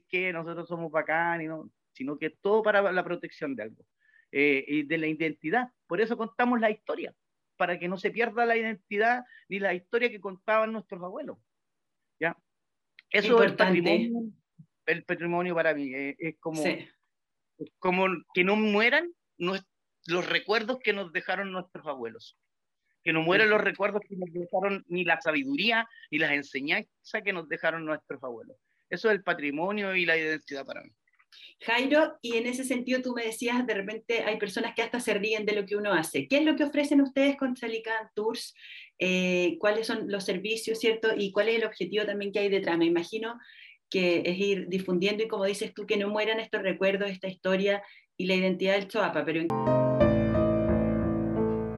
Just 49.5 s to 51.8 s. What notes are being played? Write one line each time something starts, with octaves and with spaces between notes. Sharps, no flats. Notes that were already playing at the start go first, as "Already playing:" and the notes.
Already playing: C3 D#3 A3 G5 A#5 C6
C3 D#5
A1 D5
A1 D#5
A1
A1
A3